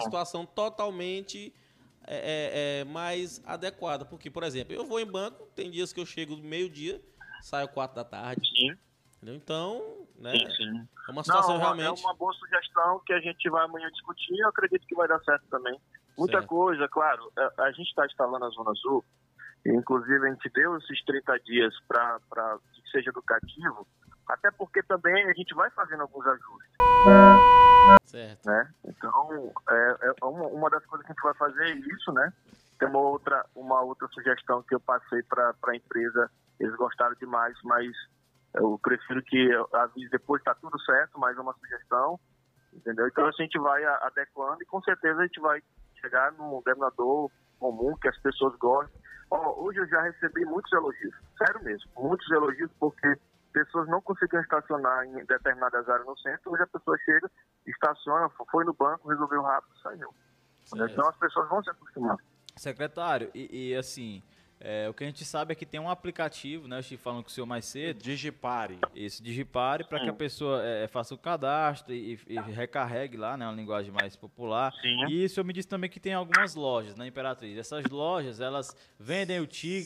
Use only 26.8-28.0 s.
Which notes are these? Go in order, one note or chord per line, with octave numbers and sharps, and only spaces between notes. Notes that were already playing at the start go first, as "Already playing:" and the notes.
Already playing: B4
B2 G3
G3